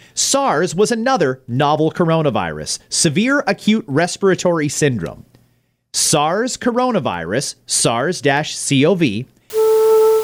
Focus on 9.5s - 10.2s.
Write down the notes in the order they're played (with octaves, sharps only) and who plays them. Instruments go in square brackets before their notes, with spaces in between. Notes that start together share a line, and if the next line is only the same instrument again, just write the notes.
[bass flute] A4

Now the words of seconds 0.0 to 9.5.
SARS was another novel coronavirus, severe acute respiratory syndrome. SARS coronavirus, SARS CoV,